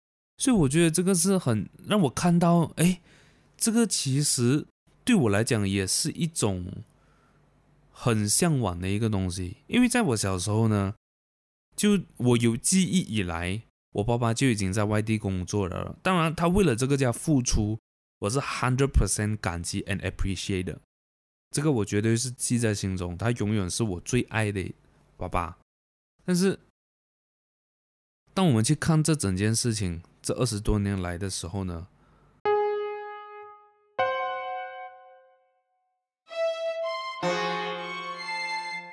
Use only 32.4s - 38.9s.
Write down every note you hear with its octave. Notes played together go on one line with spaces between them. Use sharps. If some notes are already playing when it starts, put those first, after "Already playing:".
G#4
C5 F#5
E5
C6
F3 F#4 G#4
C#6
A5 C7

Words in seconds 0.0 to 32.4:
所以我觉得这个是很让我看到，哎，这个其实对我来讲也是一种很向往的一个东西。因为在我小时候呢，就我有记忆以来，我爸爸就已经在外地工作了。当然，他为了这个家付出，我是 hundred percent 感激 and appreciate 的。这个我绝对是记在心中，他永远是我最爱的爸爸。但是，当我们去看这整件事情，这二十多年来的时候呢，